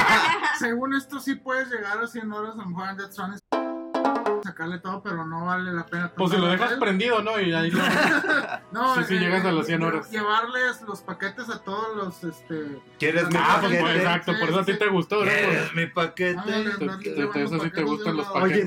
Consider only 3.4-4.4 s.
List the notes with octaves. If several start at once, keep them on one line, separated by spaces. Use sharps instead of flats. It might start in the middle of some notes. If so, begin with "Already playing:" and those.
C4 E4
C4 E4
A#3 C#4
A#3
G#3